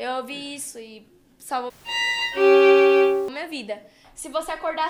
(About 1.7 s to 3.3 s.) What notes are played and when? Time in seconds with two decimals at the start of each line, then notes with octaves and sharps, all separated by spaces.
1.87 A#5 B6
2.34 C#4 G4